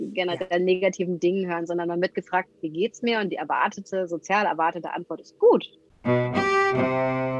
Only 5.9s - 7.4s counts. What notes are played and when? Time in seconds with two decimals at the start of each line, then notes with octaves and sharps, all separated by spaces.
6.05 B2
6.35 G4
6.74 C3